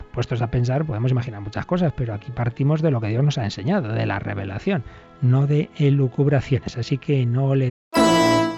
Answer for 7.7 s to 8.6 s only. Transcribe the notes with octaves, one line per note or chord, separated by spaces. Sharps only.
A#1 E4 B5 E7